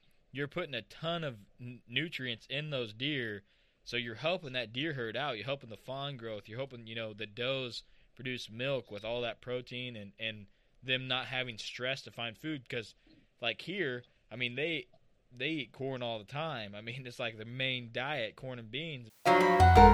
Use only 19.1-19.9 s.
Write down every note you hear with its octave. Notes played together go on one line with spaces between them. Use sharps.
G2 F3 F#3 F5
B5
F2 F#5
G1 F3 G#3 A#4 F#5